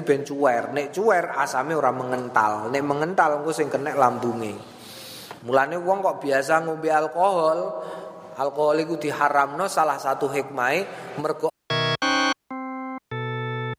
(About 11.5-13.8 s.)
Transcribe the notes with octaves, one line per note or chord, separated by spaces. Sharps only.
B2 D#3 A#4 E5 C#6 G#6
C#4 D#4 C5 G5 C#6 F#6
C4
B2 A4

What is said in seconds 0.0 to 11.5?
ben cuwer. Nek cuwer asame ora mengental. Nek mengental engko sing kena lambunge. Mulane wong kok biasa ngombe alkohol, alkohol itu diharamno salah satu hikmah mergo